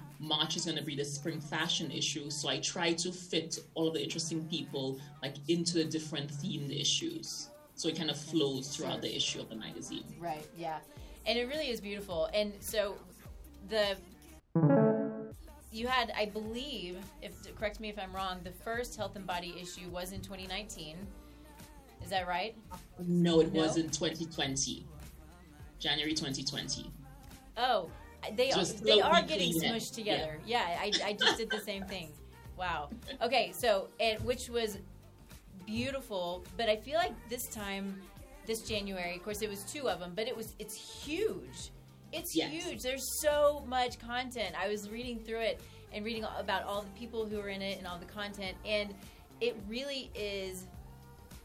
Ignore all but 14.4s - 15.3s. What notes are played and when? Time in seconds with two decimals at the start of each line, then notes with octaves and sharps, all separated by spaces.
14.55 E3
14.62 D3
14.69 C#4
14.76 A3